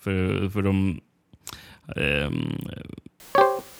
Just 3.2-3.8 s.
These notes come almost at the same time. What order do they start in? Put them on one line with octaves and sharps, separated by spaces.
C#5 G4 C5